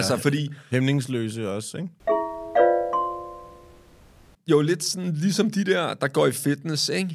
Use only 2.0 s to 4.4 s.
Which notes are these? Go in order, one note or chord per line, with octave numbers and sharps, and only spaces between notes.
E4 G#4 E5
F4 B4 C5 D5 D#5 F5
C6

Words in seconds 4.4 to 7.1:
jo lidt sådan, ligesom de der, der går i fitness, ikke?